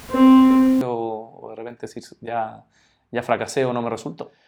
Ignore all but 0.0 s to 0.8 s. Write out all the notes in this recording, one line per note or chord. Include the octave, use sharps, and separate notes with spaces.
C4